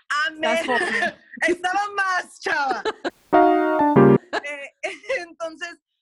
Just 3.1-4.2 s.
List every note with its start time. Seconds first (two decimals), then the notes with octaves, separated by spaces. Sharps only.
3.33 D#4 F#4 D#5 F5 A#5
3.79 D4 A5
3.96 C#3 G3 A#3 F4 G4